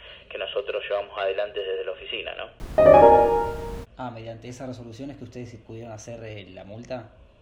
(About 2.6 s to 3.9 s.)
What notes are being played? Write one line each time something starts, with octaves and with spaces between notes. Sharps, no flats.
D#5
D5
G#5
A#4